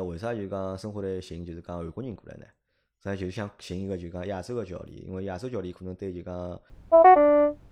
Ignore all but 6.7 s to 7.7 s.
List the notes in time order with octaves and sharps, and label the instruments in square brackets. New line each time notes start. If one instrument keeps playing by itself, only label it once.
[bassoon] E4
F#4
D4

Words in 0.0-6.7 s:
为啥就讲申花队寻就是讲韩国人过来呢？实际上就是想寻一个就讲亚洲个教练，因为亚洲教练可能对就讲